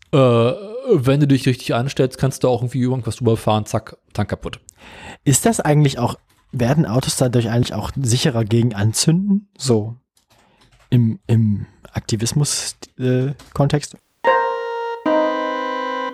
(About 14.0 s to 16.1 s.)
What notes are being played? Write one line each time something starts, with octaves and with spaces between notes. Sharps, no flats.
A#4 C5 A#5
C4 D#4 B4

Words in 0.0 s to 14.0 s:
äh, wenn du dich richtig anstellst, kannst du auch irgendwie irgendwas drüber fahren, zack, Tank kaputt. Ist das eigentlich auch, werden Autos dadurch eigentlich auch sicherer gegen Anzünden? So im, im Aktivismus-Kontext?